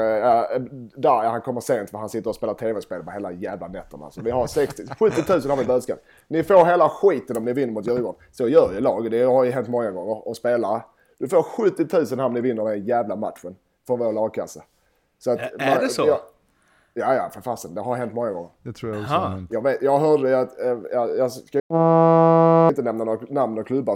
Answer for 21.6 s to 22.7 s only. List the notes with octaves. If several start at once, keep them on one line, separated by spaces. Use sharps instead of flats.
E3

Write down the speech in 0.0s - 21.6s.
Äh, där, han kommer sent för han sitter och spelar tv-spel på hela jävla nätterna. Så vi har 60, 70 000 har vi böteskasse. Ni får hela skiten om ni vinner mot Djurgården. Så gör ju lag. Det har ju hänt många gånger. Och spelare. Du får 70 000 här om ni vinner den jävla matchen. Från vår lagkassa. Så att, är man, det så? Ja, Ja, ja, för fasen. Det har hänt många gånger. Det tror jag också. Jag, vet, jag hörde att, eh, jag, jag ska